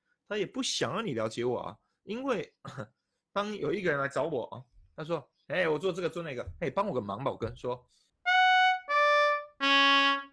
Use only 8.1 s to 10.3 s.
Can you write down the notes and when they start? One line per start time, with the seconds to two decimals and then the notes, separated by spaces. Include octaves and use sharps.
8.27 F#5
8.90 D5
9.62 C#4